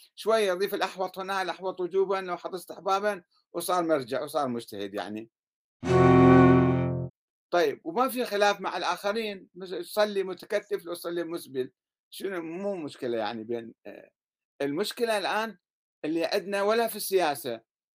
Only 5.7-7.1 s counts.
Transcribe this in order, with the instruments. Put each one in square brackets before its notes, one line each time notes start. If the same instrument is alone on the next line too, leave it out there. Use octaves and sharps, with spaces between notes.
[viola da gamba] F2 C3 [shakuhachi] F#4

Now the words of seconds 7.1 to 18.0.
طيب وما في خلاف مع الآخرين صلي متكتف لو صلي مسبل. شنو؟ مو مشكلة يعني بين آه، المشكلة الآن اللي عندنا ولا في السياسة.